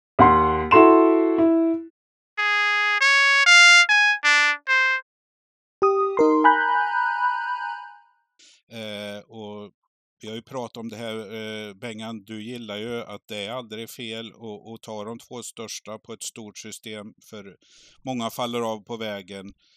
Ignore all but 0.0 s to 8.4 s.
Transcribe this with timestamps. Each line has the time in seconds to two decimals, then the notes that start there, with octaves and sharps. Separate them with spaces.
0.19 D#2 F#5 C6
0.71 E4 F#4 A4 C6 E7
1.38 E4
2.39 G#4
3.01 C#5
3.46 F5
3.89 G#5
4.24 D4
4.68 C5
5.82 G4 D#6
6.17 D#4 A#4 C6
6.44 G#5 A#5 B5 F#6 G6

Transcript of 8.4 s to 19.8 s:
Eh, och vi har ju pratat om det här, eh, Bengan, du gillar ju att det är aldrig fel att ta de två största på ett stort system, för många faller av på vägen.